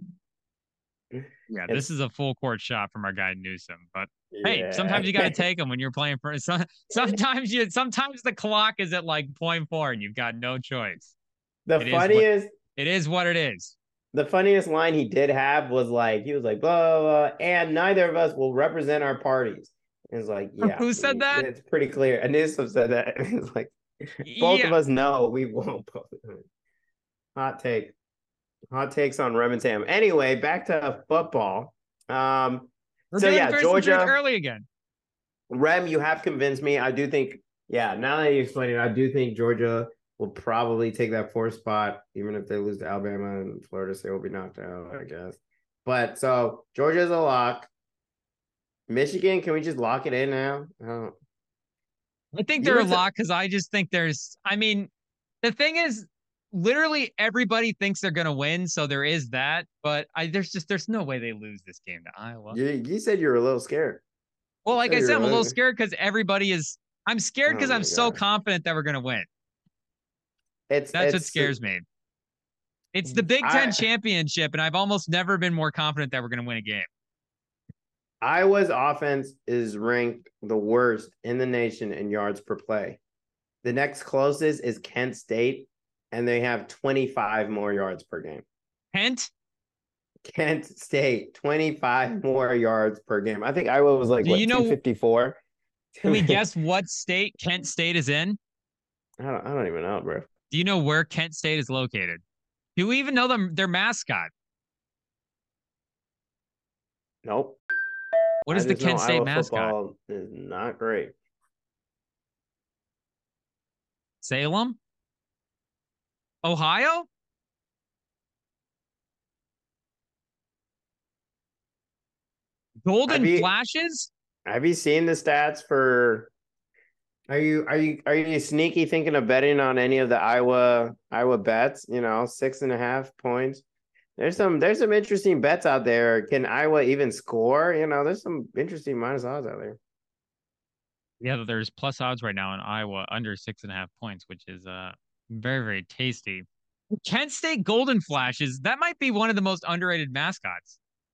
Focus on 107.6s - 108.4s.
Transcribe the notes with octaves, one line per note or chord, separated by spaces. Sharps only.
G6
E5